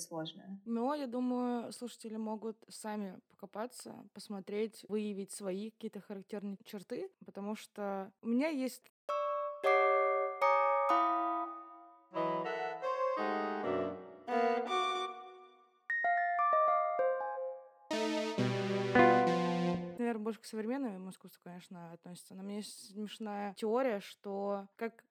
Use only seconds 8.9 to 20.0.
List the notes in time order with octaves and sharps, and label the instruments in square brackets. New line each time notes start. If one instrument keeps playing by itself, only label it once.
[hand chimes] D5 C#6 E6
G4 C#5 D#5 F#5 D6 C7
C#5 G#5 A#5 D6 D#6 C#7
E4 F5 G5 B5 D#6
[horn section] E3 F#3 E4 D#5 B5
A4 A#4 E5 F#5
C5 C#5
G#3 A3 D#4 G4 D#5 F#5
F#2 B2 A#3 D4 E5
[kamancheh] A#3 B3
F#4 D6
[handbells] A#6
F5
A6
D6
D#5
F5
C5
G#5
[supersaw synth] A3 D#4
B2 G3
[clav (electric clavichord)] B3 F4
[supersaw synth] F3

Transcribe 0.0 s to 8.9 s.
сложно. Но я думаю, слушатели могут могут сами покопаться, посмотреть, выявить свои какие-то характерные черты, потому что у меня есть,